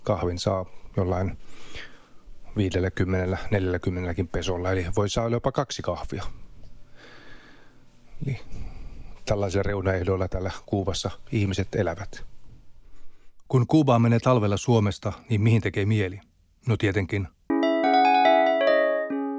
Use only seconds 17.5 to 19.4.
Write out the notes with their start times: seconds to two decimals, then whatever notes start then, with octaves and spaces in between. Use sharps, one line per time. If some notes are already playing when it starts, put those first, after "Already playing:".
Already playing: C#4 E4 G#4
17.63 E5
17.83 C#4 E4 G#4 F#5
17.94 F#5
18.05 G#5
18.15 F#5
18.25 C#4 E4 G#4 E5
18.47 E5
18.61 C#5
18.67 C#4 E4 G#4 D#5
19.10 C#4 G#4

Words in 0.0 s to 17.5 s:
Kahvin saa jollain 50, 40 pesolla, eli voi saada jopa kaksi kahvia. Eli tällaisilla reunaehdoilla täällä Kuubassa ihmiset elävät. Kun Kuubaan menee talvella Suomesta, niin mihin tekee mieli? No tietenkin